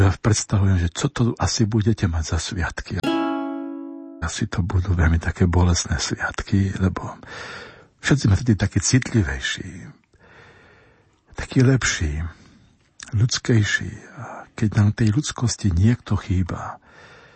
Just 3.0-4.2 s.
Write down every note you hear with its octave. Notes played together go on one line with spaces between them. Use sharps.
C#4 E4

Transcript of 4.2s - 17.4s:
Asi to budú veľmi také bolestné sviatky, lebo všetci sme vtedy takí citlivejší, takí lepší. ľudskejší. A keď nám tej ľudskosti niekto chýba,